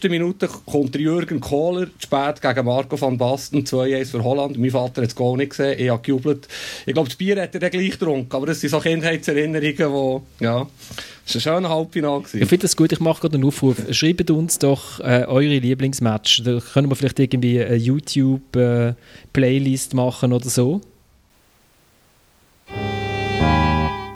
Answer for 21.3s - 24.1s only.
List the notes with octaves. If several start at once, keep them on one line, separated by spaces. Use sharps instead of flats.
F#1 C#2 G#2 G4
D#2 F5 G#5 B5